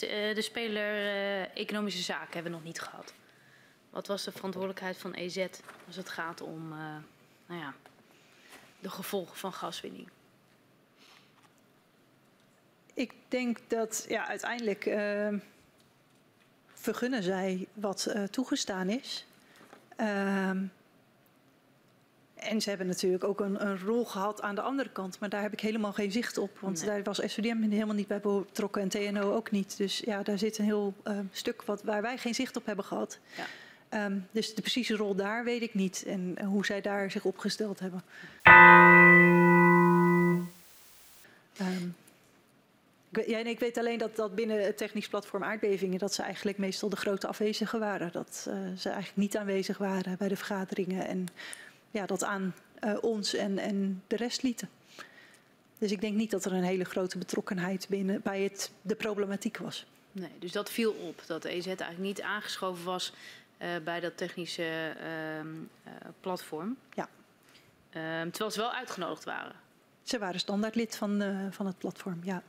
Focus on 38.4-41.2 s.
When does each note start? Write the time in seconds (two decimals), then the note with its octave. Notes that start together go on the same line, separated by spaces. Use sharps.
38.47 F3 B4 C5 D#5 A5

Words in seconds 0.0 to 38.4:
Uh, de speler uh, Economische Zaken hebben we nog niet gehad. Wat was de verantwoordelijkheid van EZ als het gaat om uh, nou ja, de gevolgen van gaswinning? Ik denk dat ja, uiteindelijk vergunnen zij wat toegestaan is. Ehm, en ze hebben natuurlijk ook een, een, rol gehad aan de andere kant. Maar daar heb ik helemaal geen zicht op. Want nee. daar was SVDM helemaal niet bij betrokken en TNO ook niet. Dus ja, daar zit een heel uh, stuk wat, waar wij geen zicht op hebben gehad. Ja. Um, dus de precieze rol daar weet ik niet. En hoe zij daar zich opgesteld hebben.